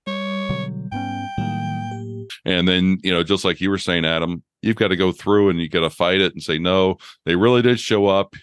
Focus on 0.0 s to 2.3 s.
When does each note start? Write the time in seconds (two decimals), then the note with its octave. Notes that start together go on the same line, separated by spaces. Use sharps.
0.07 G3 C#5
0.49 B2 D3 F#3
0.92 G#2 B3 C#4 G5
1.38 A2 D#3 F#3 G3 A#3
1.91 G4